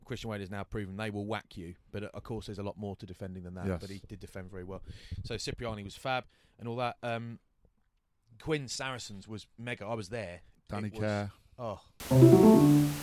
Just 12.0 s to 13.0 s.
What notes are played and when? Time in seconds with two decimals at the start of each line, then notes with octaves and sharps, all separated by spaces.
12.11 C3
12.22 E4
12.32 F#3
12.43 A3
12.54 D3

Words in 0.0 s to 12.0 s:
Christian Wade has now proven they will whack you, but uh, of course there's a lot more to defending than that. Yes. But he did defend very well. So Cipriani was fab and all that. Um, Quinn Saracens was mega. I was there. Danny It was- Care, Oh,